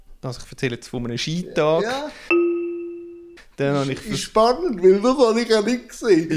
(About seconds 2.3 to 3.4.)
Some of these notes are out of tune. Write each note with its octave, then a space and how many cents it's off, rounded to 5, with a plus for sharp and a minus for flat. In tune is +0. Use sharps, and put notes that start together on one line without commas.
F4 -25